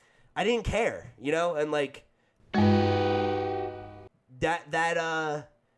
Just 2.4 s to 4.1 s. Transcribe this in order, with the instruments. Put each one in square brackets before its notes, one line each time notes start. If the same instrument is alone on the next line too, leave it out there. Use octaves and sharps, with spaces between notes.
[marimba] G2 G#3 [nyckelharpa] D#4 B4 [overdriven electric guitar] F#4 G4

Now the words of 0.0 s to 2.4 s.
I didn't care, you know? And like